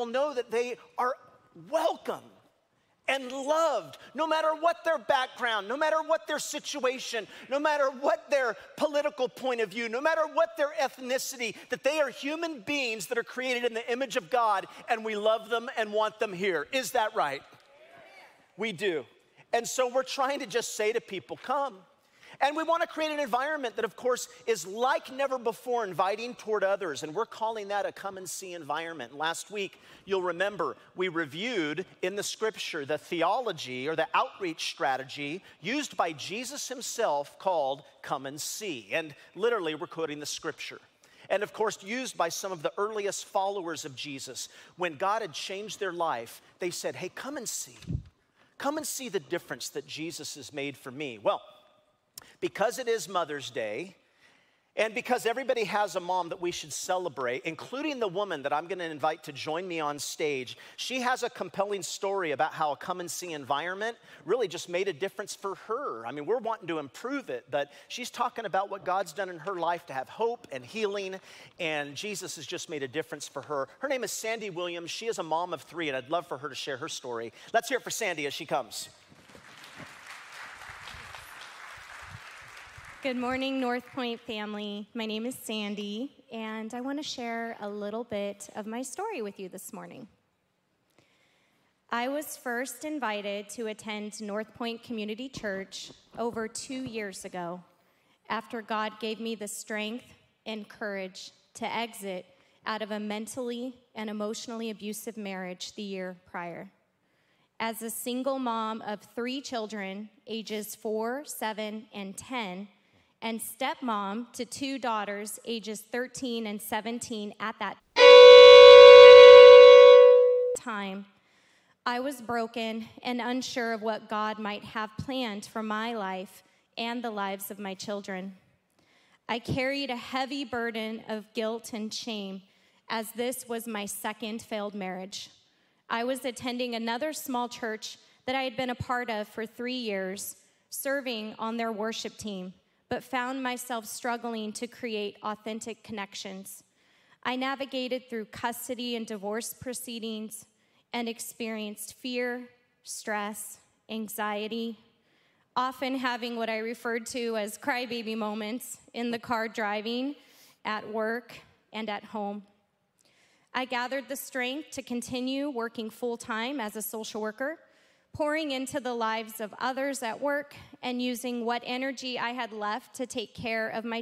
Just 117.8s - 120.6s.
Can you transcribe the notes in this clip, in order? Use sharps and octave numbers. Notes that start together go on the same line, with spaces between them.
B4 C#5